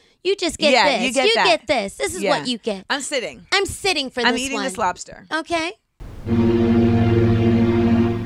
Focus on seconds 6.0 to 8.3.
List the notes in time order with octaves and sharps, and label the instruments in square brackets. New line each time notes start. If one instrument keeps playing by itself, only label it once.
[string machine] F#2 A2 A#3 F4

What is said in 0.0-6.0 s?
You just get Yeah, this. you get that. get this. This is Yeah. what you get. I'm sitting. I'm sitting for this. I'm eating one. this lobster. Okay.